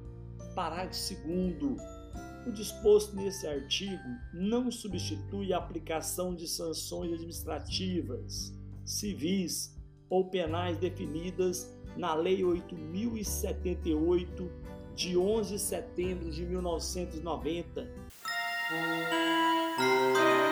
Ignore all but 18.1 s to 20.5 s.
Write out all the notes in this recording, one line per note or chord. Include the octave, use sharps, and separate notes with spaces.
F5 A#5 E6 A#6
E3
E4 F#7
C3 C5 A#5 F6 C7
D4 E4 D#5 C6 D#6 G6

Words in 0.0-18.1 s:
Parágrafo 2. O disposto nesse artigo não substitui a aplicação de sanções administrativas, civis ou penais definidas na Lei 8078 de 11 de setembro de 1990